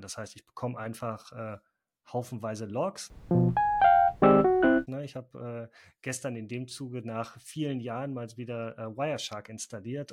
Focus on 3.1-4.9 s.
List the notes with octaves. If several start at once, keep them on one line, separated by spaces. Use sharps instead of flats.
B2 F3
G#5
F5 G5
D#3 G#3 C4 G4 D5 E6
F#4
C4 E4 F#6